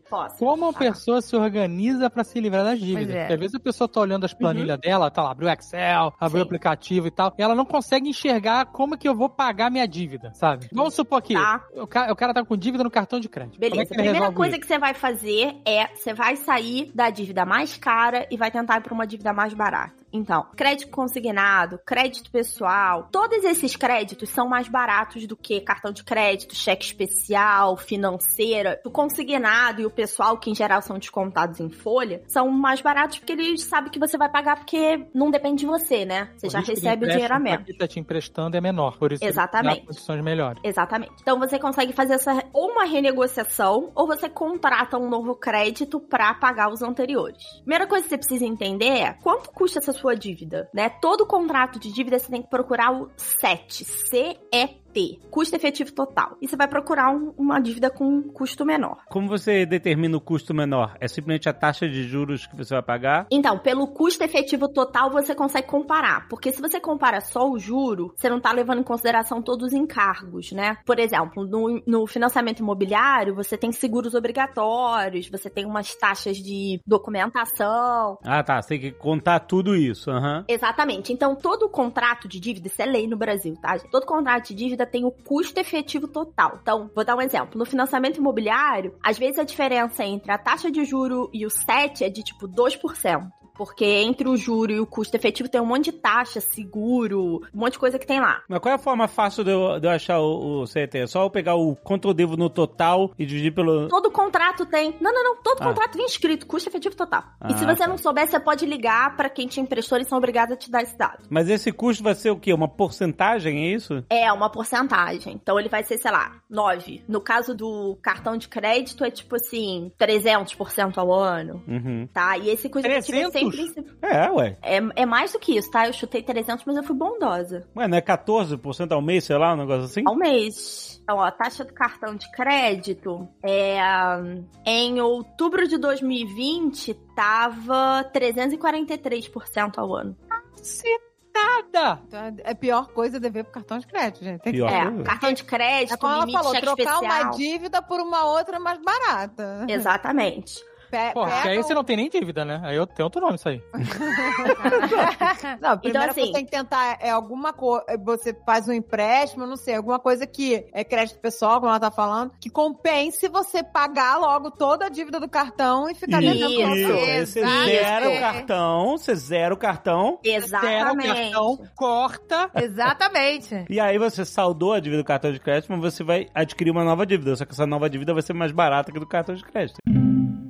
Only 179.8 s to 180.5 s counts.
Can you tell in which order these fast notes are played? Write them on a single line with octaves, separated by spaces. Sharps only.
A#3 G#3 C3 C4